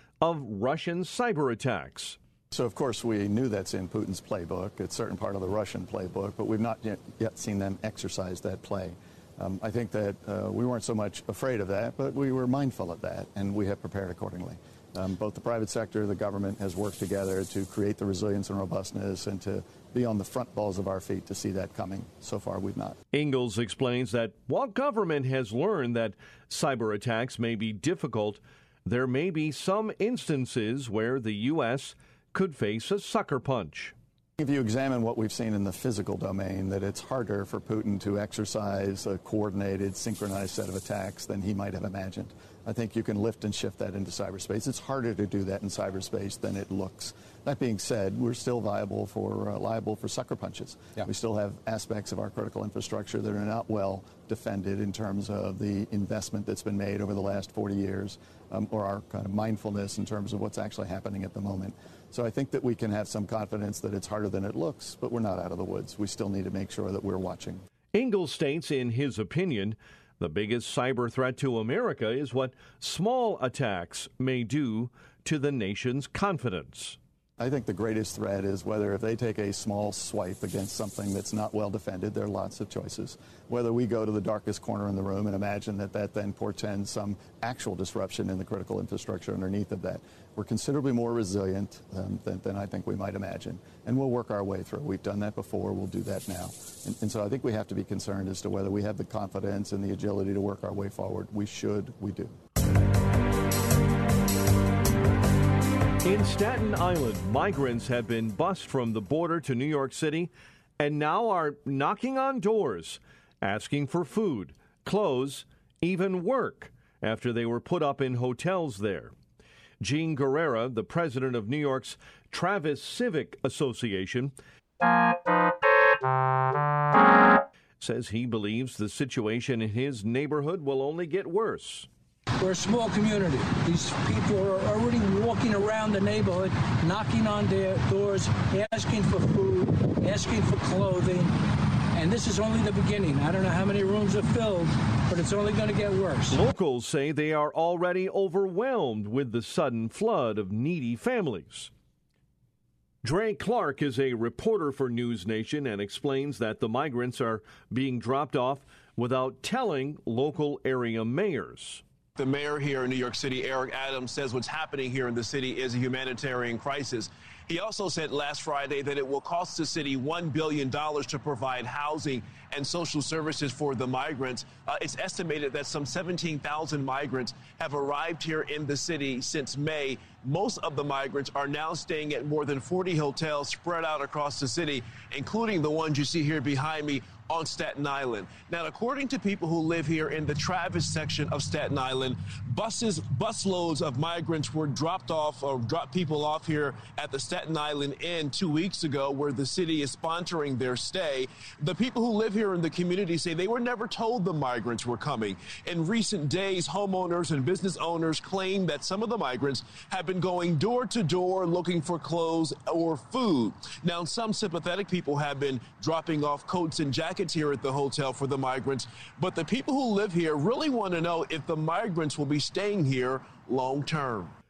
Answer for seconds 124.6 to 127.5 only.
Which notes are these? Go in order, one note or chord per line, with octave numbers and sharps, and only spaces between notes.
F3 A#3 G#5
F3 D#4 B4
A4 C5 C#5 G#5 A#5
C3
D3
F#3 G#3 A#3 C4 C#4 G#4